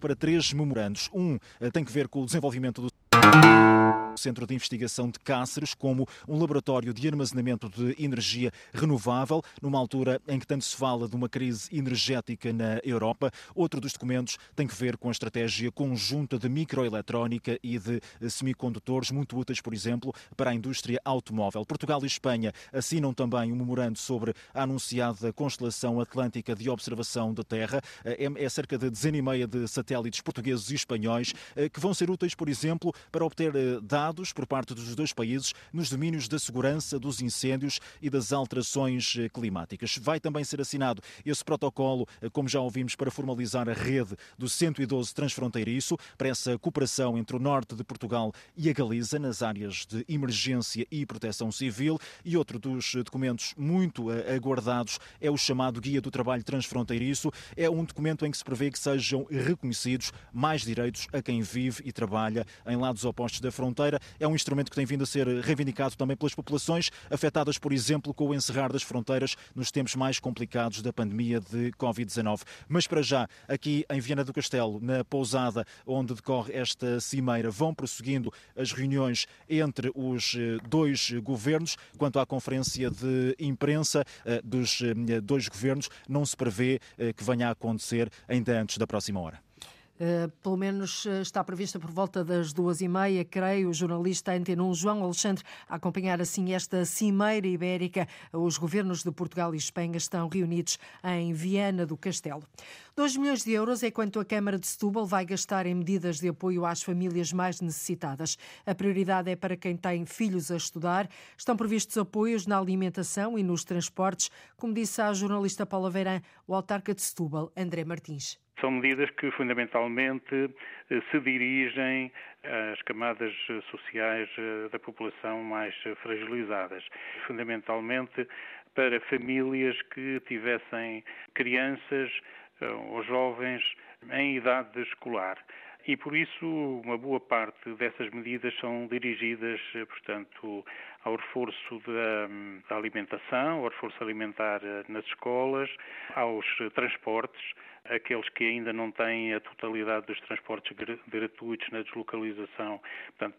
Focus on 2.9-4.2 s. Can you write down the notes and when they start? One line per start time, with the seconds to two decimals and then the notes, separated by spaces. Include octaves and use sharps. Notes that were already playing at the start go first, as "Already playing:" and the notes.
3.13 A#2
3.23 G#2
3.33 D#3
3.42 A2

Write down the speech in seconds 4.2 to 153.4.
Centro de Investigação de Cáceres como um laboratório de armazenamento de energia renovável, numa altura em que tanto se fala fala de uma crise energética na Europa. Outro dos documentos tem que ver com a estratégia conjunta de microeletrónica e de semicondutores, muito úteis, por exemplo, para a indústria automóvel. Portugal e Espanha assinam também um memorando sobre a anunciada constelação atlântica de observação da Terra. É, é cerca de dezena e meia de satélites portugueses e espanhóis eh, que vão ser úteis, por exemplo, para obter eh, dados por parte dos dois países nos domínios da segurança, dos incêndios e das alterações eh, climáticas. Vai também ser assinado assinado esse protocolo, eh, como já ouvimos, para formalizar a rede do 112 transfronteiriço, para essa cooperação entre o norte de Portugal e a Galiza, nas áreas de emergência e proteção civil. E outro dos documentos muito eh, aguardados é o chamado Guia do Trabalho Transfronteiriço. É um documento em que se prevê que sejam reconhecidos mais direitos a quem vive e trabalha em lados opostos da fronteira. É um instrumento que tem vindo a ser reivindicado também pelas populações afetadas, por exemplo, com o encerrar das fronteiras nos tempos mais complicados da pandemia de Covid-19. Mas para já, aqui em Viana do Castelo, na pousada onde decorre esta cimeira, vão prosseguindo as reuniões entre os eh, dois governos. Quanto à conferência de imprensa eh, dos eh, dois governos, não se prevê que venha a acontecer ainda antes da próxima hora. Uh, pelo menos uh, está prevista por volta das duas e meia, creio, o jornalista Antena 1 João Alexandre, a acompanhar assim esta cimeira ibérica. Os governos de Portugal e Espanha estão reunidos em Viana do Castelo. 2 milhões de euros é quanto a Câmara de Setúbal vai gastar em medidas de apoio às famílias mais necessitadas. A prioridade é para quem tem filhos a estudar. Estão previstos apoios na alimentação e nos transportes, como disse a jornalista Paula Verã, o autarca de Setúbal, André Martins. São medidas que fundamentalmente eh, se dirigem às camadas eh, sociais eh, da população mais fragilizadas, fundamentalmente para famílias que tivessem crianças ou jovens em idade escolar e por isso uma boa parte dessas medidas são dirigidas, portanto, ao reforço da, da alimentação, ao reforço alimentar nas escolas, aos transportes, aqueles que ainda não têm a totalidade dos transportes gratuitos na deslocalização, portanto,